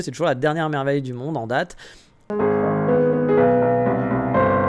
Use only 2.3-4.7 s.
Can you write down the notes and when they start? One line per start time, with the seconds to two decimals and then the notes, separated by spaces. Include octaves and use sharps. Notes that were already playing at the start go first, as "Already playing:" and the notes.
Already playing: G#3
2.39 G#1 G#4
2.63 D#3
2.88 B3
3.13 B3
3.29 G#4
3.37 B1 B4
3.62 B1
3.86 C2
4.11 C2
4.34 G1 C5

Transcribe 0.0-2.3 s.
c'est toujours la dernière merveille du monde en date.